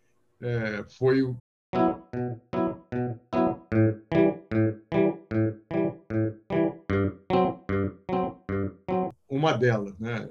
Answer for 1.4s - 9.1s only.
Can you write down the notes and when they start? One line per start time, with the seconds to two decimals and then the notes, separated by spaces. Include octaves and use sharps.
1.73 F#3 B3 E4
2.13 B2
2.53 F#3 B3 E4
2.92 B2
3.33 F#3 B3 E4
3.72 A2
4.12 E3 G3
4.51 A2
4.92 E3 G3
5.31 A2
5.71 E3 G3
6.10 A2
6.50 E3 G3
6.90 G2
7.30 F#3 C4
7.69 G2
8.09 F#3 C4
8.49 G2
8.89 F#3 C4